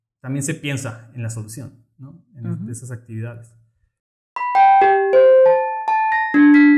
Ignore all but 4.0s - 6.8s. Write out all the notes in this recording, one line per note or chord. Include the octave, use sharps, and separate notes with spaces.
B5
G5
G4
C5
A5
A5
A#6
D4
B6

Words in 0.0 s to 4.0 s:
también se piensa en la solución, ¿no? En esas actividades.